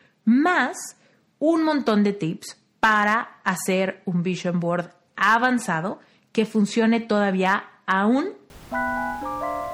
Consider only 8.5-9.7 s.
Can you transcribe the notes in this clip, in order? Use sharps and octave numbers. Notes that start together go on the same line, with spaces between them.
B3 E5 G5 B5 F#6 B6
G#5
D4 C5 A#5 D6
D5 E5 F5 C6 B6